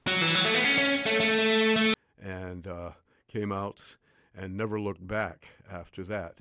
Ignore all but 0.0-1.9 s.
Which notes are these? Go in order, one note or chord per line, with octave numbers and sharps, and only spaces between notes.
F#3
E3
F#3
A3
B3
C#4
C#4
A3
A3
A3